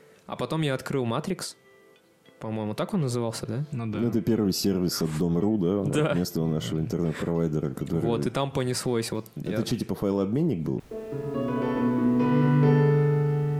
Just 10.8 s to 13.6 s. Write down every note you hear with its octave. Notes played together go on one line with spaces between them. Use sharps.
A3
C#3
B2 C#5
B4
A3
A4
B2 B4
B2
D3 B4
D3
G#3 A4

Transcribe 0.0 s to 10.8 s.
А потом я открыл Матрикс. По-моему, так он назывался, да? Ну да. Ну, это первый сервис от Дом.ру, да? Да. Местного нашего интернет-провайдера, который... Вот, и там понеслось. Вот Это я- что, типа файлообменник был?